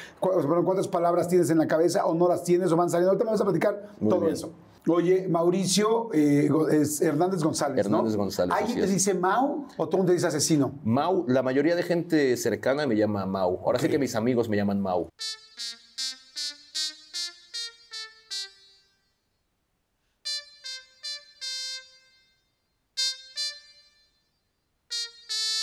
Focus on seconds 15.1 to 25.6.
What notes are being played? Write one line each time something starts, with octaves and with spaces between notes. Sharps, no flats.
A4
A#3
C4
D4
D#4
F4
A#4
A4
G4
D5
C5
D5
C5
C5
D5
A#4
A4